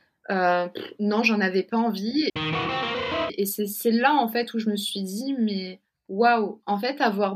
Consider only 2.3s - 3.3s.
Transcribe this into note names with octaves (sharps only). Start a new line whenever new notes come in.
D#3
E3 F#4
C4
A#3
B4 C5
D#4 E5